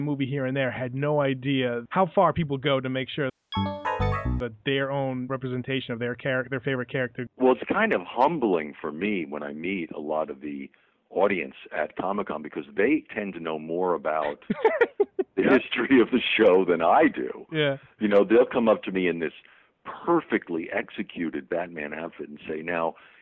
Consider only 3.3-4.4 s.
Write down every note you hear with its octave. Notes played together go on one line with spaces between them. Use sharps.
G2 A4 C#6 G#6
D4
A4 B4 C5 D#5 G#5 A#5
G1 B3 A4 D#5 A6 C#7
C#5 D#5 E5
B1